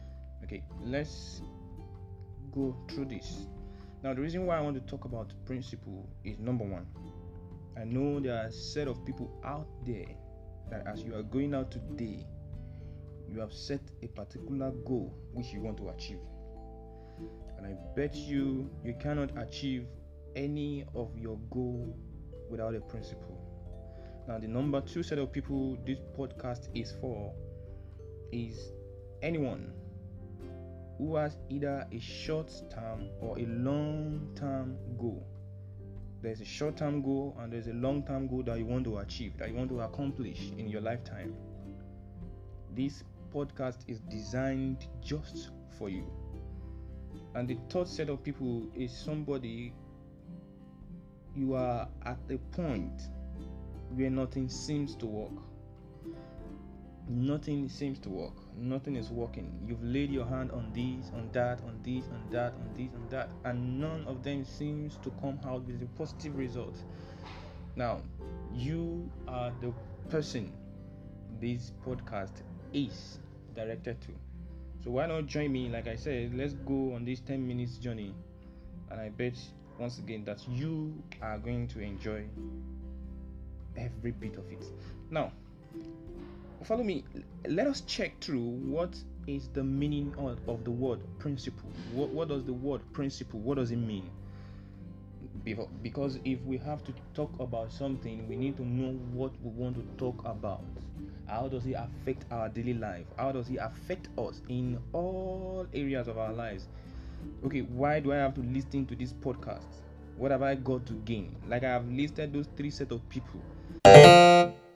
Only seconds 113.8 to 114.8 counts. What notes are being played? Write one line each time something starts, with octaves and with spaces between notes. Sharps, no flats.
G2
D3
F3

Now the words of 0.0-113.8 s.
Okay, let's go through this. Now, the reason why I want to talk about principle is number one, I know there are a set of people out there that as you are going out today, you have set a particular goal which you want to achieve and I bet you you cannot achieve any of your goal without a principle. Now, the number two set of people this podcast is for is anyone who has either a short term or a long term goal. There's a short term goal and there's a long term goal that you want to achieve, that you want to accomplish in your lifetime. This podcast is designed just for you. And the third set of people is somebody you are at the point where nothing seems to work. Nothing seems to work. Nothing is working. You've laid your hand on these, on that, on this, on that, on this, on that, and none of them seems to come out with a positive result. Now, you are the person this podcast is directed to. So why not join me? Like I said, let's go on this 10 minutes journey. And I bet once again that you are going to enjoy every bit of it. Now, follow me. Let us check through what is the meaning of, of the word principle. What, what does the word principle? What does it mean? Because if we have to talk about something, we need to know what we want to talk about. How does it affect our daily life? How does it affect us in all areas of our lives? Okay, why do I have to listen to this podcast? What have I got to gain? Like I have listed those three set of people